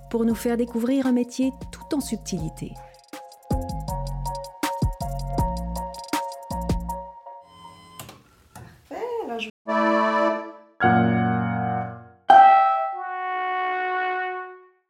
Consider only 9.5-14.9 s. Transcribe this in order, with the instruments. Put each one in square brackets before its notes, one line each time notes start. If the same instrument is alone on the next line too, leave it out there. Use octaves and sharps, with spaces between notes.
[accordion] A3 E4 D5
[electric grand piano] F#2 A#2 F#5 F6 G#6
[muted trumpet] E5 [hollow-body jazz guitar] G5
[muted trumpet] F#4